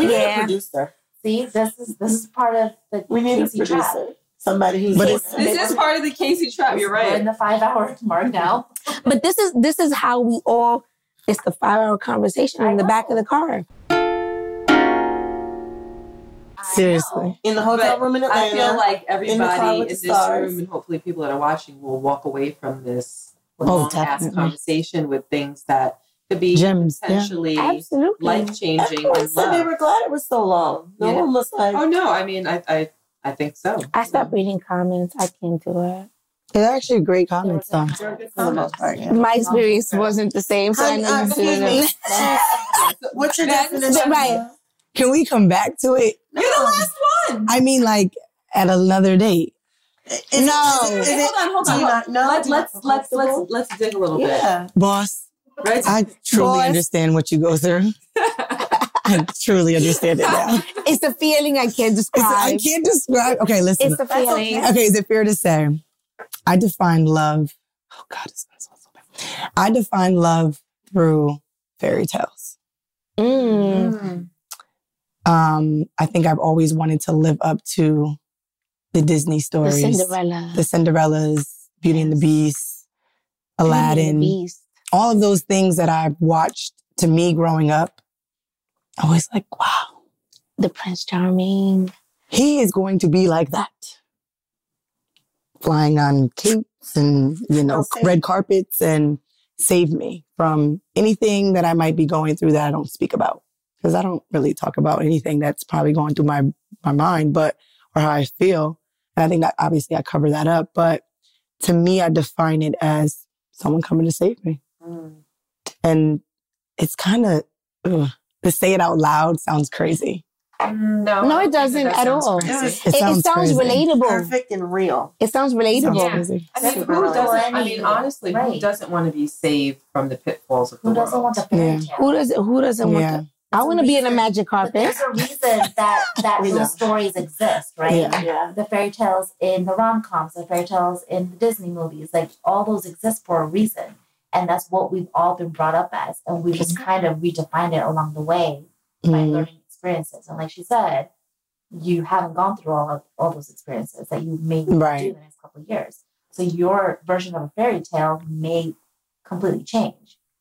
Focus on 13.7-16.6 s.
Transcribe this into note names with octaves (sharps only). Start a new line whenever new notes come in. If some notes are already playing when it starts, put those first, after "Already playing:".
F4 A4
A#3 C#4 D#4 F4 F#4 G#4